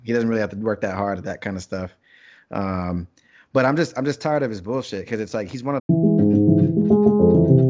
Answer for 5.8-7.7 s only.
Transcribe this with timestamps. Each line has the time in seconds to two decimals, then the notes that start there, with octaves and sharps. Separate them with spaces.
5.89 E3
6.03 G#3
6.19 G#2
6.33 G#2
6.47 E3
6.61 E3
6.76 G#3
6.90 G#3
7.06 G#3
7.19 F2
7.34 E3
7.49 C3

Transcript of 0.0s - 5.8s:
He doesn't really have to work that hard at that kind of stuff. Um, but I'm just I'm just tired of his bullshit because it's like he's one of